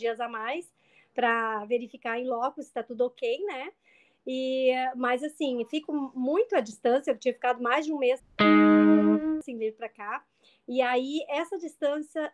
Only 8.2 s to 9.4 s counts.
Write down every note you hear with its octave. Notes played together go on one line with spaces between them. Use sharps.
G#3 D#4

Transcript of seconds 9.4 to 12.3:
sem vir para cá, e aí essa distância